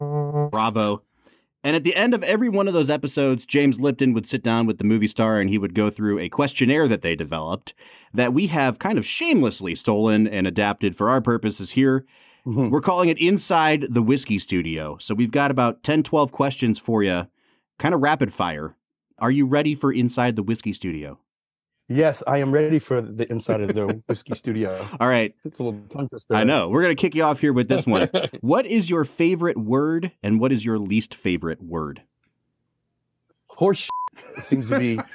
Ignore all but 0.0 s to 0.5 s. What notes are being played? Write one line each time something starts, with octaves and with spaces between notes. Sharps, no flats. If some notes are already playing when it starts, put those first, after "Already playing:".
Already playing: D3
D3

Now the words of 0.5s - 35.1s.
Bravo. And at the end of every one of those episodes, James Lipton would sit down with the movie star and he would go through a questionnaire that they developed that we have kind of shamelessly stolen and adapted for our purposes here. Mhm. We're calling it Inside the Whiskey Studio. So we've got about 10, 12 questions for you, kind of rapid fire. Are you ready for Inside the Whiskey Studio? Yes, I am ready for the inside of the whiskey studio. All right. It's a little tongue twister. I know. We're going to kick you off here with this one. what is your favorite word and what is your least favorite word? Horse seems to be